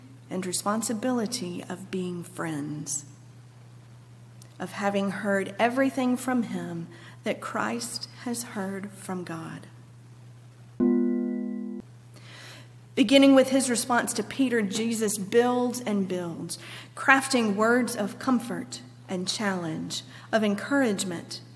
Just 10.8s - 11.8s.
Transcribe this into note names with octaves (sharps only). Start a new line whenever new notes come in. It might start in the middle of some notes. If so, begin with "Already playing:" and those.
Already playing: G#3 B3 F4 B4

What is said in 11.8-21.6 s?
Beginning with his response to Peter, Jesus builds and builds, crafting words of comfort and challenge, of encouragement